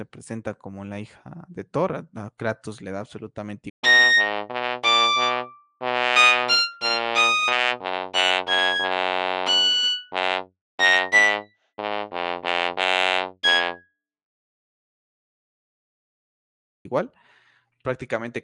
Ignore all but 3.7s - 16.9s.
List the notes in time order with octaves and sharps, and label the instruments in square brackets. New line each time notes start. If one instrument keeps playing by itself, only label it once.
[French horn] B2 [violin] A#6
[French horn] G#2
B2
[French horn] A#2 [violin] D6
[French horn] B2
B2
[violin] D#6
F6
[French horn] A#2 [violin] F6
[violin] D#6
[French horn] B2
F#2
[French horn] F#2 [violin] F#6
[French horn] F#2 [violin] G#6
[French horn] F#2
[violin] F#6
[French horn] F#2
[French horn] F#2 [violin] A#6
[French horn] G#2 [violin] B6
[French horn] G#2
F2
F2
F#2
[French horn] F2 [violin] G#6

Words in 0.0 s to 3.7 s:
presenta como la hija de Thor, a, Kratos le da absolutamente